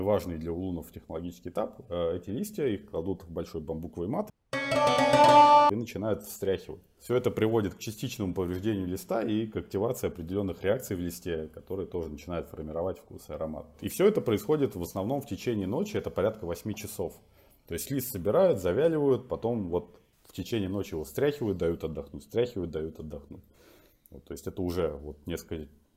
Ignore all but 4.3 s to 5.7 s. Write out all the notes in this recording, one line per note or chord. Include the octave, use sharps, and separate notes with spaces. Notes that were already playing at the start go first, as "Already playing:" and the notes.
C#4
E4
D4
B3
C#4
D4
E4
D4